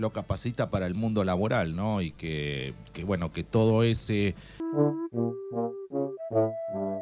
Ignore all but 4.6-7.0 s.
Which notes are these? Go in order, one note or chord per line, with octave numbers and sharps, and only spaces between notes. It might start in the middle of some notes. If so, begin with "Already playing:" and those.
Already playing: E4
D3
A#2 G4
A#2
C#3 F4
G4
E5
A2 E5 F5
G2